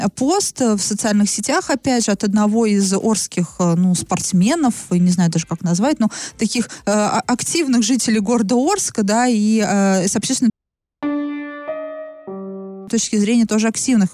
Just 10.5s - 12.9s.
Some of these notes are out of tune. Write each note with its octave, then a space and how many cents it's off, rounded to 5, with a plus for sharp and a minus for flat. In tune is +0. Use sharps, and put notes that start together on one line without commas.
D4 -20
D#5 +10
G3 -30